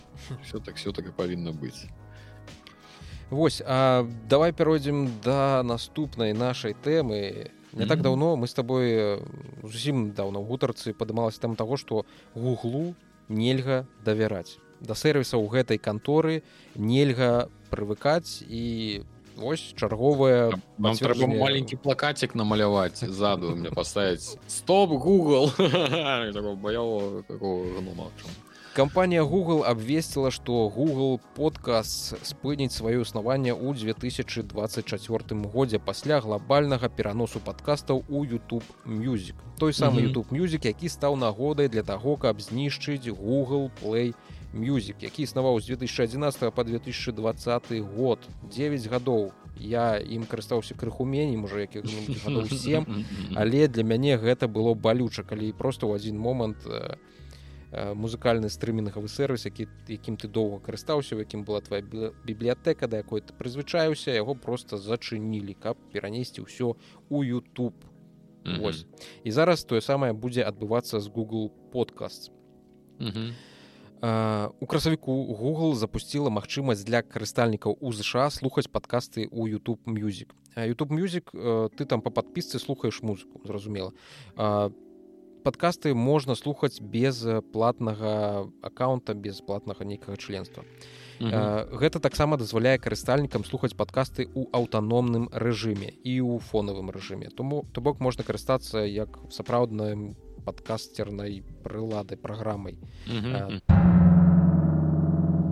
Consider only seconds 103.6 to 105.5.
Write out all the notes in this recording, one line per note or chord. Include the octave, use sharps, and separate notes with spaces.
F2 D#3 F3 F#3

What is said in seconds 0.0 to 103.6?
Все так все так і павінна быць. Вось а давай пяройдзем да наступнай нашай тэмы. Не так давно мы с тобой зусім даўно ў гутарцы падымалася там таго што гуглу нельга давяраць. Да сервіса ў гэтай канторы нельга прывыкаць і вось чарговая трэба маленькі плакацік намаляваць заду мне паставіць стоп google баявого какого гнома Кампанія Google абвесціла, што Google подкаст спыніць сваё існаванне ў 2024 годзе пасля глобальнага пераносу падкастаў у YouTube Music. Той самы mm -hmm. YouTube Music, які стаў нагодай для таго, каб знішчыць Google Play Music, які існаваў з 2011 по 2020 год 9 гадоў. Я ім карыстаўся крыху меней можа якіх 7 але для мяне гэта было балюча калі просто ў адзін момант э, Э, музыкальны стрымінгавы сервіс які якім ты доўга карыстаўся у якім была твоя бібліятэка да якой ты прызвычаюся яго просто зачынілі каб перанесці ўсё у YouTube mm -hmm. Вось. і зараз тое самае будзе адбывацца з Google подкаст mm -hmm. У красавіку Google запусціла магчымасць для карыстальнікаў у ЗША слухаць падкасты ў YouTube Music. YouTube Music ты там по падпісцы слухаеш музыку зразумела. Падкасты можна слухаць без платнага аккаунта без платнага нейкага членства. Mm -hmm. гэта таксама дазваляе карыстальнікам слухаць падкасты ў аўтаномным рэжыме і ў фонавым рэжыме. Тому то бок можна карыстацца як сапраўдным падкастернай прылады праграмай mm -hmm.